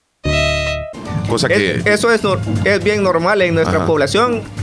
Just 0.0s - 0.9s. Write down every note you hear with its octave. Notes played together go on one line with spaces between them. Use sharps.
D1 D2 D#5 E5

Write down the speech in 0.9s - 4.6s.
Cosa que. Es- eso es, es bien normal en nuestra Ajá. población